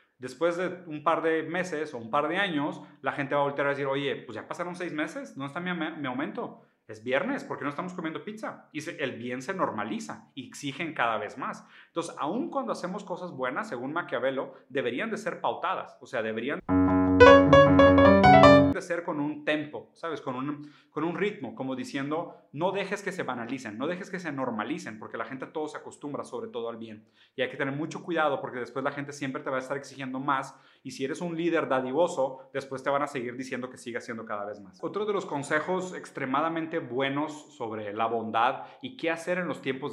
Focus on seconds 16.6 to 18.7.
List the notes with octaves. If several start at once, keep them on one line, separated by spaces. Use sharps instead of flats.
F#2
F#2
F#2
B4
F#2 C#5
D3
C#5
F#2
C#5
F#2
C#5
G3 D5
C#3 F#5
E5
F#2 D5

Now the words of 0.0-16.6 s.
Después de un par de meses o un par de años, la gente va a voltear a decir, oye, pues ya pasaron seis meses, ¿no está mi, mi aumento? Es viernes, ¿por qué no estamos comiendo pizza? Y el bien se normaliza y exigen cada vez más. Entonces, aun cuando hacemos cosas buenas, según Maquiavelo, deberían de ser pautadas, o sea, deberían